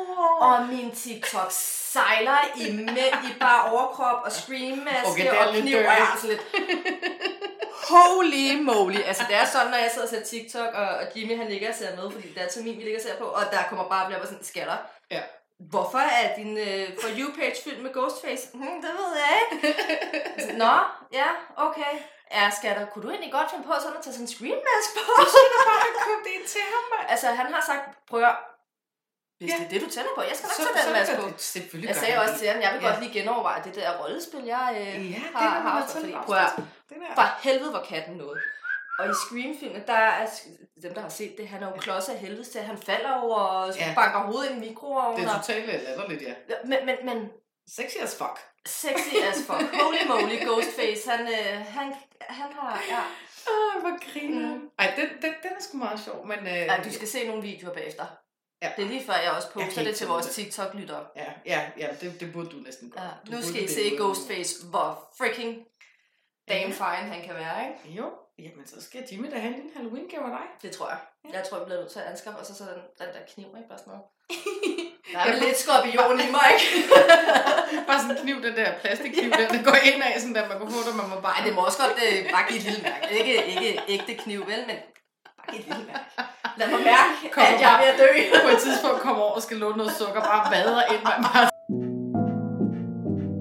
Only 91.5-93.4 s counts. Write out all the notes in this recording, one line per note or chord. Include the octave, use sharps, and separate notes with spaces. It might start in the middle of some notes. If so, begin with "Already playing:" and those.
Already playing: E5
B2 F#3 A3
A2 E3 G#3 B3 F5
A#2 F3 A3
G2 D#3 G3 B3